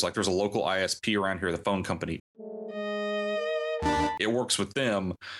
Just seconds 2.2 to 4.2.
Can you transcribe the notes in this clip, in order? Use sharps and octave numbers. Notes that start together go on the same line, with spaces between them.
F#3 G#3 A3
G#3 D#5
A#4
D#2 D4 A5 B5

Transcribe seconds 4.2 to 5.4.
It works with them.